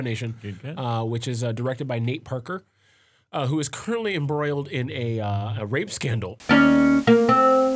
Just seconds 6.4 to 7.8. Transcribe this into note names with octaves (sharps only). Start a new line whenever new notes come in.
D#2 C#4 D5
A#3
C4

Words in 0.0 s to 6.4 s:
a nation, uh, which is uh, directed by Nate Parker, uh, who is currently embroiled in a, uh, a rape scandal.